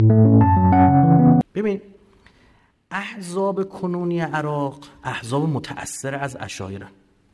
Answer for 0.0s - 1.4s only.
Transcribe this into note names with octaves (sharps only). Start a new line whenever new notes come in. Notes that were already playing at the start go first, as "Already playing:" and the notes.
Already playing: A2
A3
C#4
F#2 A5
F#3
C#4 F#5
C#3
E3
B3